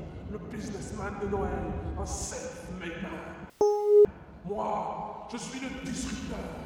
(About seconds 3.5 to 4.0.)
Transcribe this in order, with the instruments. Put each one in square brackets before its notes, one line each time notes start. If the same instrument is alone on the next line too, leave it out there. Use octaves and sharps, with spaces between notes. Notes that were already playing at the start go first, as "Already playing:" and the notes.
[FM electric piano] G#4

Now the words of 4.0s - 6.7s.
Moi, je suis le disrupteur,